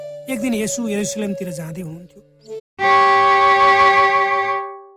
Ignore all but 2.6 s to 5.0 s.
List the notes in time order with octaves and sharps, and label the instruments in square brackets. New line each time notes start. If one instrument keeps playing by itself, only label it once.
[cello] G4 C#5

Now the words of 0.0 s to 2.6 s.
एक दिन यसु यरुसलेमतिर जाँदै हुनुहुन्थ्यो।